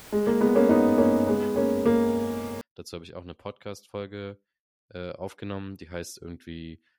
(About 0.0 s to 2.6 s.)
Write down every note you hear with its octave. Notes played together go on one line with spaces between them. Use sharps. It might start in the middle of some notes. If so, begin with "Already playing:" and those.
G#3
A#3
G#3 B3
A#3 C#4
B3 D#4
A#3 C#4
G#3 B3
A#3 C#4
A#3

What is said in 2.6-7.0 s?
Dazu habe ich auch eine Podcast-Folge äh, aufgenommen, die heißt irgendwie